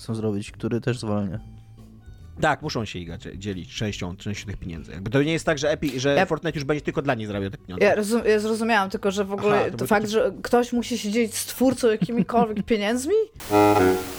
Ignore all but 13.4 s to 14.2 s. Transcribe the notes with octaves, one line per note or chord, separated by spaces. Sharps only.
G#2
G#2
F#2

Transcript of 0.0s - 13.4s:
chcą zrobić, który też zwalnia. Tak, muszą się ich dzielić częścią, częścią tych pieniędzy. Jakby to nie jest tak, że, Epic, że Ja- Fortnite już będzie tylko dla nich zarabiał te pieniądze. ja, rozum, ja zrozumiałam, tylko że w ogóle Aha, to to fakt, taki- że ktoś musi się dzielić z twórcą jakimikolwiek pieniędzmi?